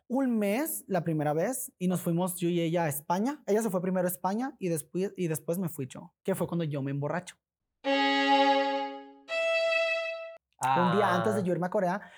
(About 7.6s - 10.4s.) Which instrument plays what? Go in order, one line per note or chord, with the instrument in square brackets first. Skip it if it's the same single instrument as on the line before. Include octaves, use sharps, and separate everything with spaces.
[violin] C#4 G#4
E5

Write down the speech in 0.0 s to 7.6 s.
un mes la primera vez y nos fuimos yo y ella a España. Ella se fue primero a España y después, y después me fui yo, que fue cuando yo me emborracho.